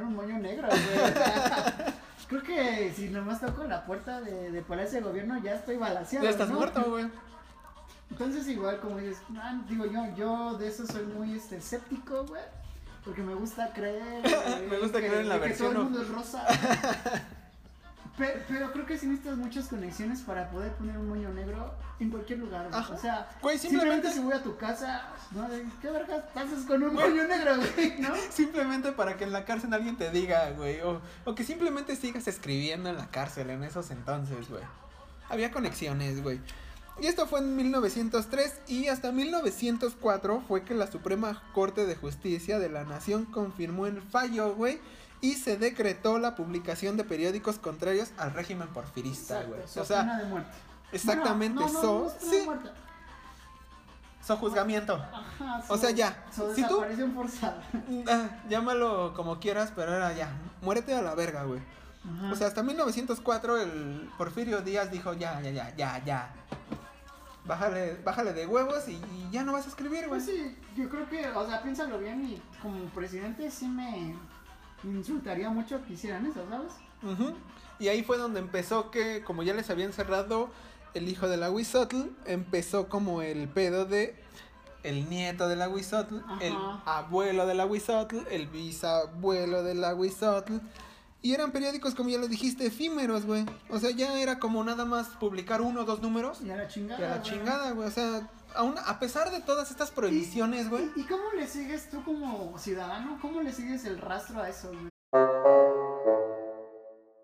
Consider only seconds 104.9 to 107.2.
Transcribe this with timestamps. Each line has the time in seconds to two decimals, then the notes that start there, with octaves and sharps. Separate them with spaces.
105.14 C3
105.44 C#3
106.06 A2